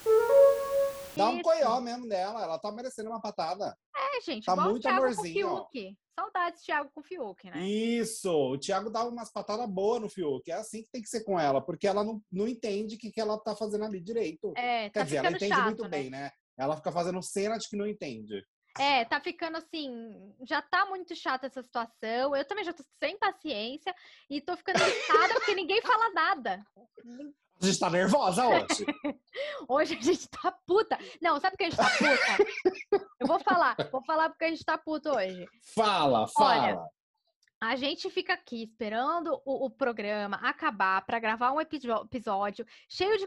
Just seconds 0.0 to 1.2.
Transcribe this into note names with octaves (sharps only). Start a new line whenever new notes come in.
A4
A#4
C#5